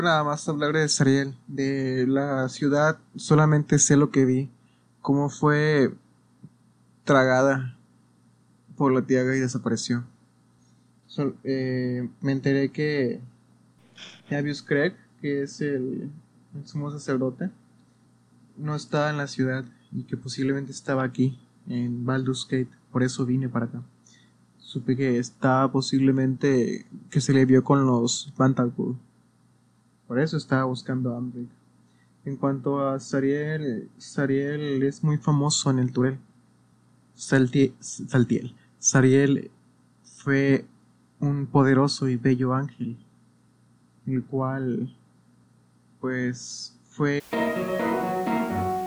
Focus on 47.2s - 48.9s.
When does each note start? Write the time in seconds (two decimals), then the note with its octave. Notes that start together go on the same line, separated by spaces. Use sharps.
47.33 A#3 E4 A#4 D#5
47.56 F#3 C#5
47.68 D#5
47.79 A#3 E4 A#4 B4
47.92 F#4
48.03 F#3
48.26 A#3 E4 A#4
48.50 F#2 F#4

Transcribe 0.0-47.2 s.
nada más hablar de Sariel. De la ciudad solamente sé lo que vi. Cómo fue tragada por la tierra y desapareció. Eh, me enteré que Navius Craig, que es el, sumo sacerdote, no estaba en la ciudad y que posiblemente estaba aquí, en Baldur's Gate. Por eso vine para acá. Supe que estaba posiblemente que se le vio con los Vantalpur. Por eso estaba buscando a Ambric. En cuanto a Sariel, Sariel es muy famoso en el Turel. Saltie- Saltiel. Sariel fue un poderoso y bello ángel, el cual, pues, fue